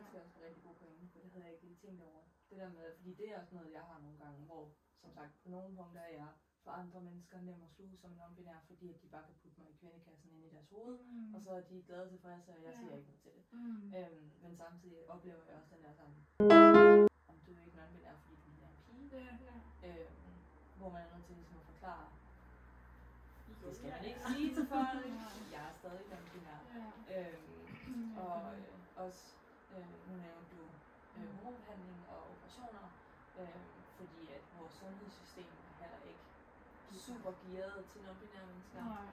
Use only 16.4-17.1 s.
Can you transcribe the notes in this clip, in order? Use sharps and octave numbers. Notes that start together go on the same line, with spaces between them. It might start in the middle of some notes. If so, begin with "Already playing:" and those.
Already playing: G#3
E4 G#4
G#3 F4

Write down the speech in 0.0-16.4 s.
faktisk også en rigtig god pointe, for det havde jeg ikke lige tænkt over. Det der med, fordi det er også noget, jeg har nogle gange, hvor, som sagt, på nogle punkter er jeg for andre mennesker nem at sluge som en non-binær, fordi at de bare kan putte mig i kvindekassen ind i deres hoved, Mm. og så er de glade tilfredse, og jeg Ja. siger ikke noget til det. Mm. Øhm, men samtidig oplever jeg også den der sådan,